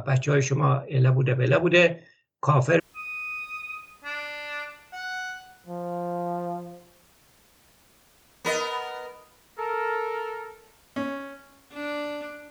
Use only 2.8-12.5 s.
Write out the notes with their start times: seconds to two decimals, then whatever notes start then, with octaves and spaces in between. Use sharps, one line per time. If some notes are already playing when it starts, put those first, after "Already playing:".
2.96 D#6
4.04 D4
4.93 F#5
5.67 F3
8.45 B3 A#4 D#5
9.58 A4 A#4
10.96 C#4
11.72 D4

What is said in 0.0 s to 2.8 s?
بچه های شما اله بوده بله بوده کافر